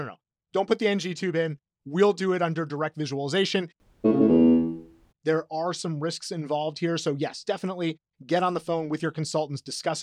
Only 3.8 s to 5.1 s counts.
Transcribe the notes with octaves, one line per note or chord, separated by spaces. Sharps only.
A2
C#3
A2
E2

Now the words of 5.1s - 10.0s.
There are some risks involved here. So, yes, definitely get on the phone with your consultants, discuss